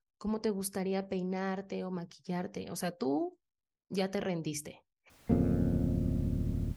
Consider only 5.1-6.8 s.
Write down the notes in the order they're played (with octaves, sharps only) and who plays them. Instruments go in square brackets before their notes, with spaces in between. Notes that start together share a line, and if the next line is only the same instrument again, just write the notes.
[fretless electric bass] D1 F2 C#3 A#3